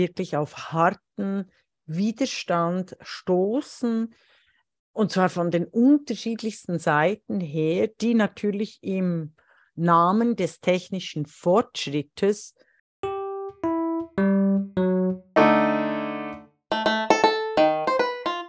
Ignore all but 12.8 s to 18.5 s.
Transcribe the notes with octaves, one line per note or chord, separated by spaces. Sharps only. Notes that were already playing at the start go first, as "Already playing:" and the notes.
G4
E4
G3
F#3
D3 A3 D#4
A3
A3
A4
A4
D#3
C5
B4
F4